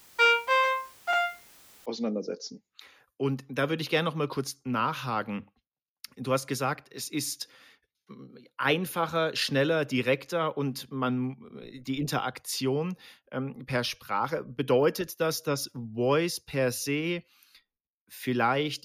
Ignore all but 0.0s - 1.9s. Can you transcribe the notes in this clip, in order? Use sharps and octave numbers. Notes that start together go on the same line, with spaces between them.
A#4
C5
F5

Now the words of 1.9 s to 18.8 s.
auseinandersetzen. Und da würde ich gerne noch mal kurz nachhaken. Du hast gesagt, es ist einfacher, schneller, direkter und man die Interaktion ähm, per Sprache. Bedeutet das, dass Voice per se vielleicht,